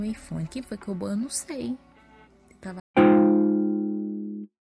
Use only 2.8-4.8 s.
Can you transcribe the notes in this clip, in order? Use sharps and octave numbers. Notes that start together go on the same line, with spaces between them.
G#3 D#4 F4 C5 G5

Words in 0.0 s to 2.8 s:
iPhone, quem foi que roubou? Eu não sei. tava